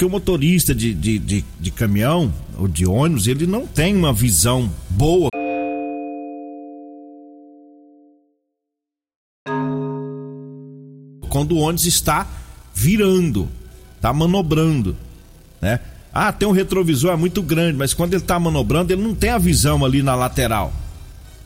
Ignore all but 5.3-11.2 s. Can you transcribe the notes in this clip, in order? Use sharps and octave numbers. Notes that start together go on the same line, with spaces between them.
D4 A4 C5 F5 D#7
D3 C4 G#4 E5 A#5 D#6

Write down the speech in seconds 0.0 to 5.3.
o motorista de, de, de, de caminhão ou de ônibus, ele não tem uma visão boa